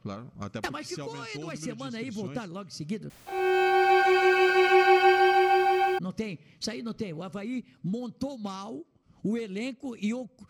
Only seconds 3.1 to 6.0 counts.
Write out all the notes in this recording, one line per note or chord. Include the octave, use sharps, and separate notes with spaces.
F#4 G5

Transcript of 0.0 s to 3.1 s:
claro. Até É, porque mas se ficou aumentou aí duas semanas aí, voltaram logo em seguida.